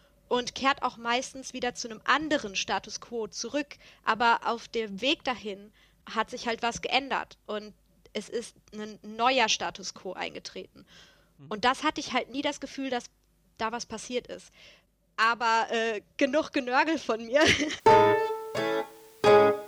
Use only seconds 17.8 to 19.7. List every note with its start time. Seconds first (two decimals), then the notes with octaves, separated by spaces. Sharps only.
17.86 A2 G#3 D#4 A4
18.55 E3 A3 C#4
19.24 A2 G#3 C#4 G#4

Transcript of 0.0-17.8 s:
und kehrt auch meistens wieder zu einem anderen Status quo zurück. Aber auf dem Weg dahin hat sich halt was geändert und es ist ein neuer Status quo eingetreten. Mhm. Und das hatte ich halt nie das Gefühl, dass da was passiert ist. Aber äh, genug Genörgel von mir.